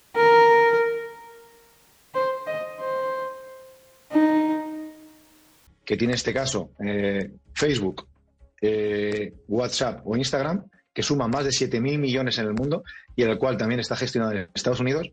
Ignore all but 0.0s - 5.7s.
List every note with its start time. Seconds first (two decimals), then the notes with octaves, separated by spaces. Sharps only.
0.17 A#4
2.15 C5
2.47 D#5
2.80 C5
4.12 D#4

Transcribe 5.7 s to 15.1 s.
que tiene este caso eh, Facebook, eh, WhatsApp o Instagram, que suma más de 7.000 millones en el mundo y el cual también está gestionado en Estados Unidos,